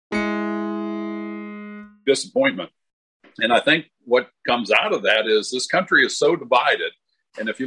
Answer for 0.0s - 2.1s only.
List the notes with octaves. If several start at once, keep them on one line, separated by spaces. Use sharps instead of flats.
G#3 E4 C#7